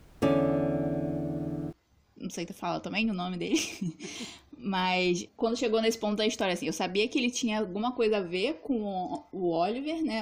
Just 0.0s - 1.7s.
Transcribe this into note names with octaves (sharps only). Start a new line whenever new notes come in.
E2 D3 C#4 D5